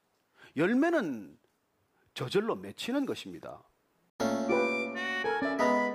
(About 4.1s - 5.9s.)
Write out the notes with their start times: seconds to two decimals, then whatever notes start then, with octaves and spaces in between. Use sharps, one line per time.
4.20 A#2 A3 C#4
4.49 F4 G4 B4 D6
4.95 F#4
5.24 A4 A#4 G#5
5.42 C#4 D5 E5
5.59 G#3 B3 E5 A#5 B5